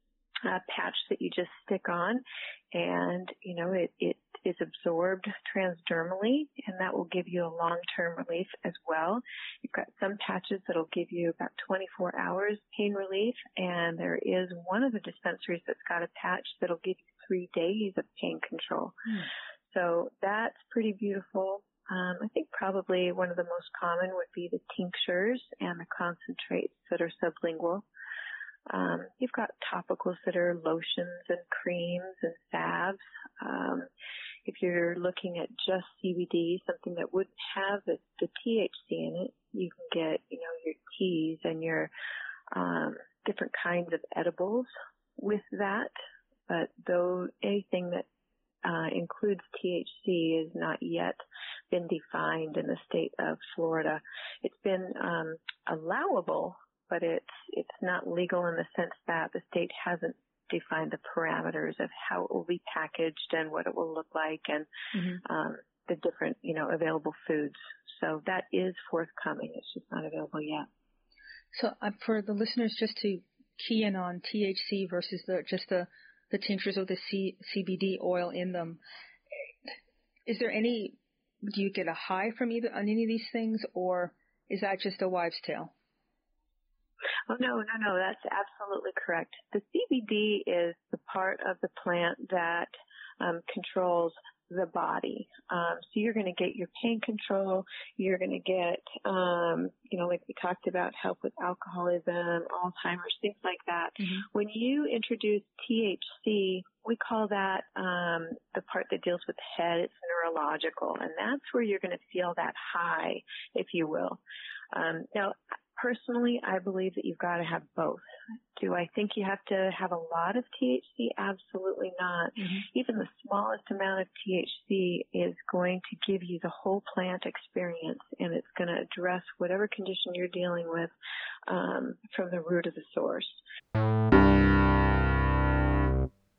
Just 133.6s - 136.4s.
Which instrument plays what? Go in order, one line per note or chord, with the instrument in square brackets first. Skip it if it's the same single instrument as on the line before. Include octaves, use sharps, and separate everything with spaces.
[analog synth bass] A2
[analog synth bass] C2 [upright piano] G2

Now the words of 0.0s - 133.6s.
a patch that you just stick on and, you know, it, it is absorbed transdermally and that will give you a long-term relief as well. You've got some patches that'll give you about 24 hours pain relief and there is one of the dispensaries that's got a patch that'll give you three days of pain control. Mm. So that's pretty beautiful. Um, I think probably one of the most common would be the tinctures and the concentrates that are sublingual. Um, you've got topicals that are lotions and creams and salves. Um, if you're looking at just CBD, something that wouldn't have the, the THC in it, you can get, you know, your teas and your um, different kinds of edibles with that. But though anything that uh, includes THC has not yet been defined in the state of Florida. It's been um, allowable, but it's it's not legal in the sense that the state hasn't defined the parameters of how it will be packaged and what it will look like and mm-hmm. um, the different you know available foods. So that is forthcoming. It's just not available yet. So uh, for the listeners, just to key in on THC versus the just the the tinctures of the C, CBD oil in them. Is there any? Do you get a high from either on any of these things, or is that just a wives' tale? Oh no, no, no, that's absolutely correct. The CBD is the part of the plant that um, controls the body. Um, so you're going to get your pain control. You're going to get, um, you know, like we talked about, help with alcoholism, Alzheimer's, things like that. Mm-hmm. When you introduce THC, we call that um, the part that deals with the head. It's neurological, and that's where you're going to feel that high, if you will. Um, now, Personally, I believe that you've got to have both. Do I think you have to have a lot of THC? Absolutely not. Mm-hmm. Even the smallest amount of THC is going to give you the whole plant experience and it's going to address whatever condition you're dealing with um, from the root of the source.